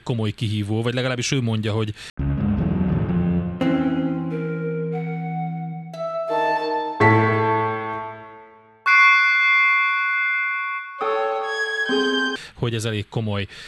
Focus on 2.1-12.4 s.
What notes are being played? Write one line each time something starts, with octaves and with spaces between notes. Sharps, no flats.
C#2
D2 G2 G#3
B1 E2 D3 F#3
E2 A2
F2
E3 C4 C#4
A#4
F#5
E5
D#3 A5
A2 A3 B6
C#6 F#6 C7 D7
A4 C#5 G5 D#6
G#6
C4 G#4 G6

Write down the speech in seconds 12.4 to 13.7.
hogy ez elég komoly,